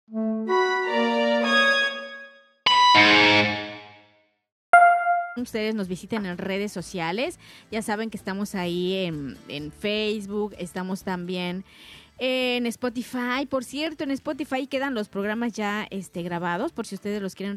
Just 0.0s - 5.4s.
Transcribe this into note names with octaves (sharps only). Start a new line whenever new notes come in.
A3
F#4 B5
A#3 A#4 D5 A#5
C#5 D#6 G#6
B5
G#2
F5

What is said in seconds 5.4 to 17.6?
ustedes nos visiten en redes sociales. Ya saben que estamos ahí en, en Facebook, estamos también en Spotify. Por cierto, en Spotify quedan los programas ya este, grabados por si ustedes los quieren